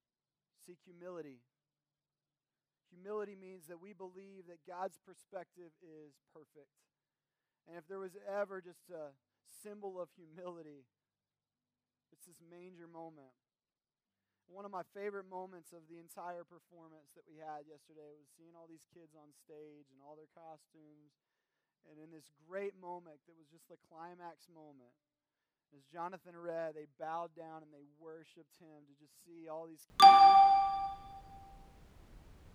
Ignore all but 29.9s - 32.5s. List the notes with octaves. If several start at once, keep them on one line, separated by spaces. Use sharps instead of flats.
G5 D6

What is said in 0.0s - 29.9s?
seek humility. Humility means that we believe that God's perspective is perfect. And if there was ever just a symbol of humility, it's this manger moment. One of my favorite moments of the entire performance that we had yesterday was seeing all these kids on stage and all their costumes And in this great moment that was just the climax moment, as Jonathan read, they bowed down and they worshiped him to just see all these